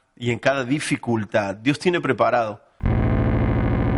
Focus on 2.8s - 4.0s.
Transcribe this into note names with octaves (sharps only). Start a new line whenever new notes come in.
E1 A1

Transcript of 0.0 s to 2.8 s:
y en cada dificultad, Dios tiene preparado